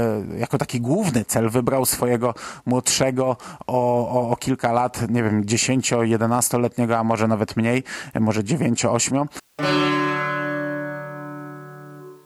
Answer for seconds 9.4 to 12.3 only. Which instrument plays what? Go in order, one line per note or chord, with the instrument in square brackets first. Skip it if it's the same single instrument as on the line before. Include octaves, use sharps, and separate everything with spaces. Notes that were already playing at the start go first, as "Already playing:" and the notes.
[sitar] D3 F#3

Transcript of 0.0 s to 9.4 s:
jako taki główny cel wybrał swojego młodszego o, o, o kilka lat, nie wiem, 10-11-letniego, a może nawet mniej, może 9-8,